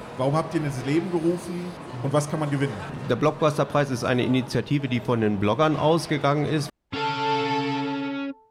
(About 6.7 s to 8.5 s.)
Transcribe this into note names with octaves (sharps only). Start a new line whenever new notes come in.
C#4 A4 F5